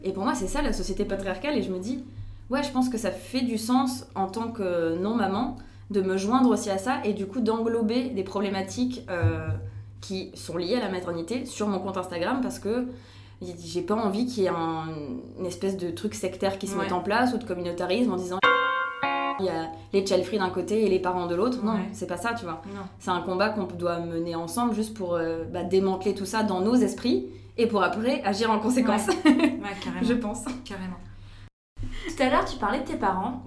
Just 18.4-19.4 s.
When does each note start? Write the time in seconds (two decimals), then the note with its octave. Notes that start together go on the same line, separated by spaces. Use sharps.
18.43 B4 C5 C#6 F6
19.03 C#4 F4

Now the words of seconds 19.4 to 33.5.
il y a les child free d'un côté et les parents de l'autre. Non, c'est pas ça, tu vois. C'est un combat qu'on doit mener ensemble juste pour euh, bah, démanteler tout ça dans nos esprits et pour après agir en conséquence. carrément. Je pense. Carrément. Tout à l'heure, tu parlais de tes parents.